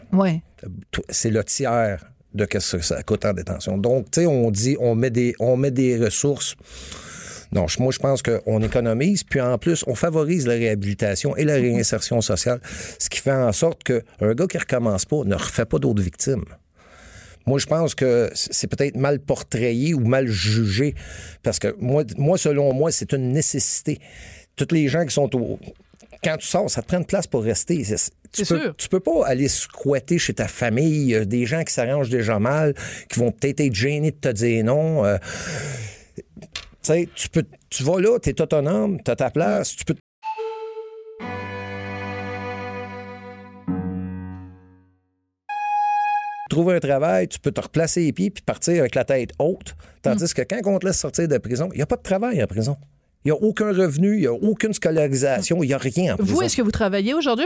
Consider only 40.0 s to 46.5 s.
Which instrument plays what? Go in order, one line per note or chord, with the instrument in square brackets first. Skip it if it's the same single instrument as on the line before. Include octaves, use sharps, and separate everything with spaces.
[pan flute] A5
A4
[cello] G2 B3
[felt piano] F#2
[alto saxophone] G#5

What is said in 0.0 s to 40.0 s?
Oui. C'est le tiers de ce que ça coûte en détention. Donc, tu sais, on dit, on met des, on met des ressources. Non, moi, je pense qu'on économise, puis en plus, on favorise la réhabilitation et la réinsertion sociale, ce qui fait en sorte qu'un gars qui recommence pas ne refait pas d'autres victimes. Moi, je pense que c'est peut-être mal portrayé ou mal jugé parce que moi, moi selon moi, c'est une nécessité. Toutes les gens qui sont au, quand tu sors, ça te prend une place pour rester. Tu peux, tu peux pas aller squatter chez ta famille, des gens qui s'arrangent déjà mal, qui vont peut-être être gênés de te dire non. Euh, tu peux, tu vas là, tu es autonome, tu as ta place, tu peux te